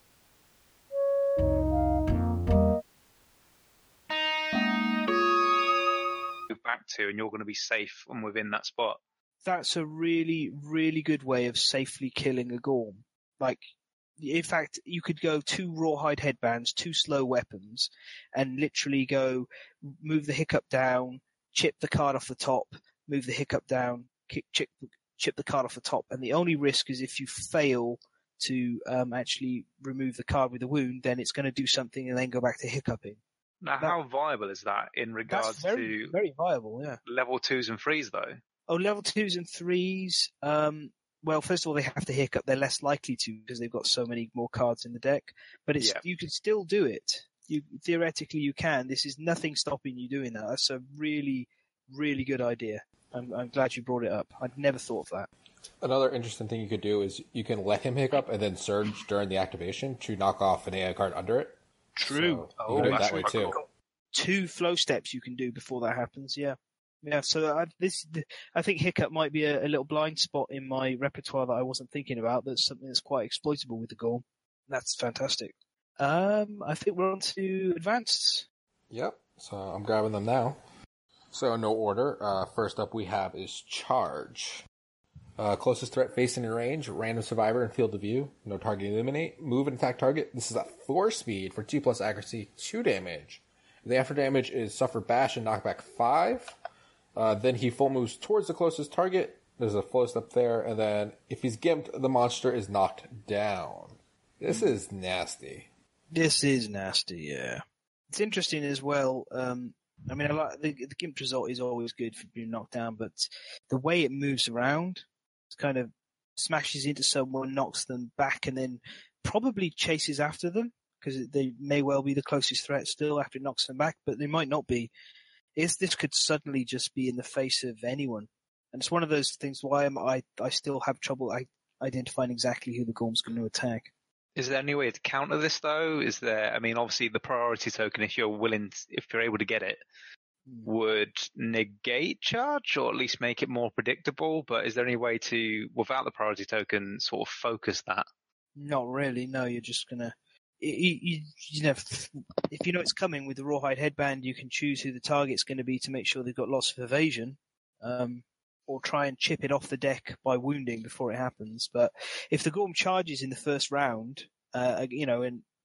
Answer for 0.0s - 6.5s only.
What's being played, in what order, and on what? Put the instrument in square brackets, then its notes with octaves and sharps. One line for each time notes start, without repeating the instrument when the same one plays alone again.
[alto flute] C#5
[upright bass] C2 F2 [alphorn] D#4
[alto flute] F5
[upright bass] F2 D3 [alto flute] A#3
[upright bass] E2 G3 [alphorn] A#3 [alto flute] D#5
[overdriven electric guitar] D#4
[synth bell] G#3 A#3
[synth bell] F4 [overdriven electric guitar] C#5 [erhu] D#6